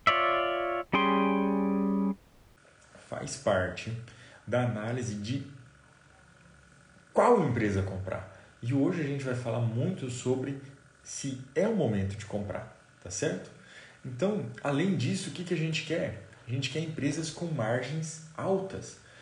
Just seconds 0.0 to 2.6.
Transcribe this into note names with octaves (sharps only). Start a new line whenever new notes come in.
F4 C#5 D5 E5
G3 C#4 G#4 G5 C6